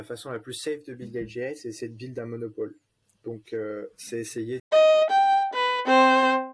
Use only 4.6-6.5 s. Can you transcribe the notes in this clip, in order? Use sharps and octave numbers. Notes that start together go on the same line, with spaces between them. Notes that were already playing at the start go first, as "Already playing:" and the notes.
D#5
G5
B4
C4 C5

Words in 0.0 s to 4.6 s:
façon la plus safe de build AGI, c'est de build un monopole. Donc, c'est essayer